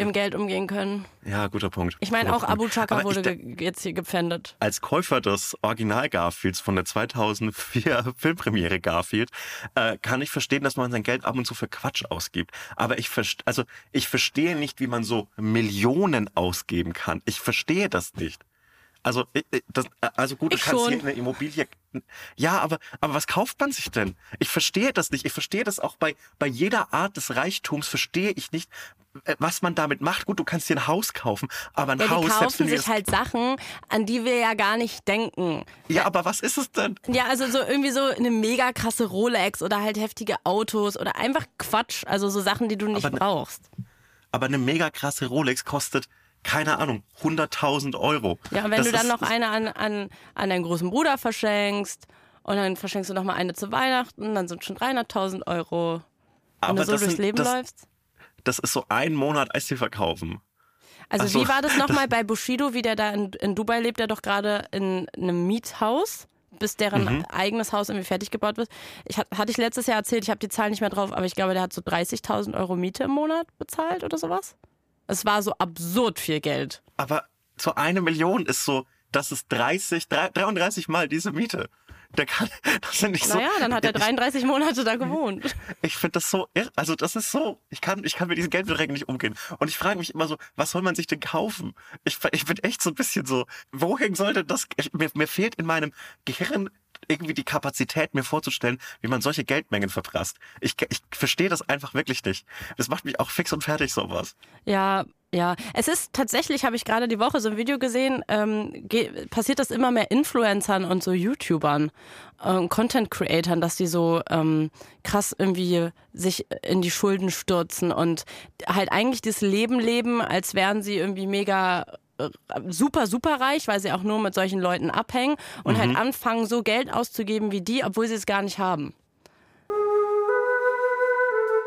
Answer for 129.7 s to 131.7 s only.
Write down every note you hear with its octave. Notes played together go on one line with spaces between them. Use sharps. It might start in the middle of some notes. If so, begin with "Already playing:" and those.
Already playing: G#4
B4
A4
A4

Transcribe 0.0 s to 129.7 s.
ihrem Geld umgehen können. Ja, guter Punkt. Ich meine, auch. Abu Chaka wurde jetzt hier gepfändet. als Käufer des Original Garfields von der 2004 Filmpremiere Garfield äh, kann ich verstehen, dass man sein Geld ab und zu für Quatsch ausgibt. Aber ich also ich verstehe nicht, wie man so Millionen ausgeben kann. Ich verstehe das nicht. Also, ich- ich- das, also gut, du Ich kannst schon. hier eine Immobilie. Ja, aber, aber was kauft man sich denn? Ich verstehe das nicht. Ich verstehe das auch bei, bei jeder Art des Reichtums verstehe ich nicht, äh, was man damit macht. Gut, du kannst dir ein Haus kaufen, aber ein Ja, die Haus, selbst kaufen sich halt Sachen, an die wir ja gar nicht denken. ja, aber was ist es denn? Ja, also so irgendwie so eine mega krasse Rolex oder halt heftige Autos oder einfach Quatsch. Also so Sachen, die du nicht Aber ne- brauchst. Aber eine mega krasse Rolex kostet, keine Ahnung, 100.000 Euro. Ja, und wenn Das du dann ist- noch eine an, an, an deinen großen Bruder verschenkst und dann verschenkst du noch mal eine zu Weihnachten, dann sind schon 300.000 Euro. Wenn aber du so das durchs sind- Leben das, läufst. Das ist so ein Monat Eistee verkaufen. Also so, wie war das nochmal bei Bushido, wie der da in, in Dubai lebt, der doch gerade in einem Miethaus, bis deren Mhm. eigenes Haus irgendwie fertig gebaut wird. Ich hat- hatte ich letztes Jahr erzählt, ich habe die Zahl nicht mehr drauf, aber ich glaube, der hat so 30.000 Euro Miete im Monat bezahlt oder sowas. Es war so absurd viel Geld. Aber so eine Million ist so, das ist 30, drei- 33 mal diese Miete. Der kann, das sind nicht so. Naja, dann hat er 33 Monate da gewohnt. Ich finde das so, irr- also das ist so, ich kann, ich kann mit diesen Geldbeträgen nicht umgehen. Und ich frage mich immer so, was soll man sich denn kaufen? Ich, ich bin echt so ein bisschen so, wohin sollte das, mir, mir fehlt in meinem Gehirn irgendwie die Kapazität, mir vorzustellen, wie man solche Geldmengen verprasst. Ich, ich verstehe das einfach wirklich nicht. Das macht mich auch fix und fertig, sowas. Ja, ja. Es ist tatsächlich, habe ich gerade die Woche so ein Video gesehen, ähm, passiert das immer mehr Influencern und so YouTubern, ähm, Content Creatern, dass die so ähm, krass irgendwie sich in die Schulden stürzen und halt eigentlich das Leben leben, als wären sie irgendwie mega super, super reich, weil sie auch nur mit solchen Leuten abhängen und halt anfangen, so Geld auszugeben wie die, obwohl sie es gar nicht haben.